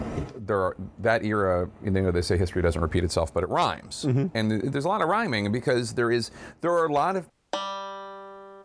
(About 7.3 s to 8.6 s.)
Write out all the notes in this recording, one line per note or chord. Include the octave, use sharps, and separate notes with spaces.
G3